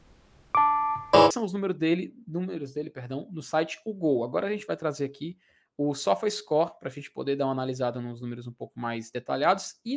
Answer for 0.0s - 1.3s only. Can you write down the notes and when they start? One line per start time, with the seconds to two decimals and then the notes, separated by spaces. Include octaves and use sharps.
0.55 A5 D6
1.14 G#2 C#3 E3 D5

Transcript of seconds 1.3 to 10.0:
são os números dele, números dele, perdão, no site O Gol. Agora a gente vai trazer aqui o SofaScore para a gente poder dar uma analisada nos números um pouco mais detalhados e